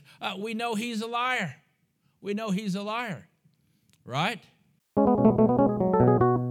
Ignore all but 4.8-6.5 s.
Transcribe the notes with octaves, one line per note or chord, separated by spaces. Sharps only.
G#3 C#4
B3
B2 C#4
A3
B3
B2 A3
B3
G#3 C#4
G#4
F#3
A4
B2
G#4
B2 F#4